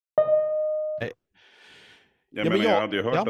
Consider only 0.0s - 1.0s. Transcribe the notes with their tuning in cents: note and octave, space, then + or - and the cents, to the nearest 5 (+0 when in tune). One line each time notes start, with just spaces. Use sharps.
D#5 -20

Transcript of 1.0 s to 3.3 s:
Jag, Ja, menar, men jag, jag- hade ju hört ja.